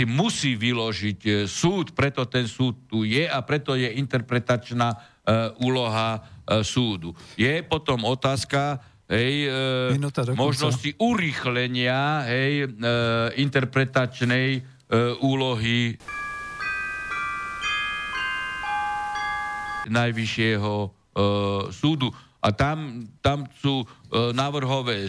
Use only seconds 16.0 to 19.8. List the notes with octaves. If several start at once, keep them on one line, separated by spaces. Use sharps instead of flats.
D6 G#6 D7
D#6 G6 B6 D#7
D6 F6 B6 D7
D#6 G#6 C7 D#7 G7
C6 G6 C7 F7
G#5 D6 G6
D6 G#6 C7
D6 G#6